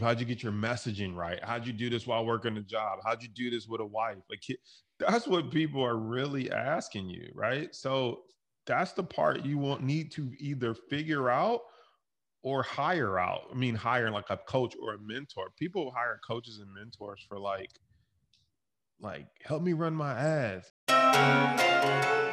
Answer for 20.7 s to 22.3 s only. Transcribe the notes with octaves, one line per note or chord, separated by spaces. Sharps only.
C4 D#5 E5 G5
C#3 A#3 B3 C#4
F4 C5 D#5 F5
C#3 F#4
F#3 A4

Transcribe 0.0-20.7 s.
How'd you get your messaging right? How'd you do this while working a job? How'd you do this with a wife? Like that's what people are really asking you, right? So that's the part you won't need to either figure out or hire out. I mean, hire like a coach or a mentor. People hire coaches and mentors for like, like help me run my ads.